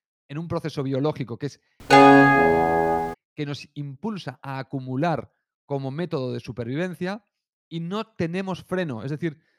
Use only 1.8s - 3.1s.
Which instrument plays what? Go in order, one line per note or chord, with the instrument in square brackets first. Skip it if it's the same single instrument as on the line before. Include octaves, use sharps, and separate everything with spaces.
[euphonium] C#3 [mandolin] B3 G#4
[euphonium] E2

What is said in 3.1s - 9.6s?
que nos impulsa a acumular como método de supervivencia y no tenemos freno. Es decir,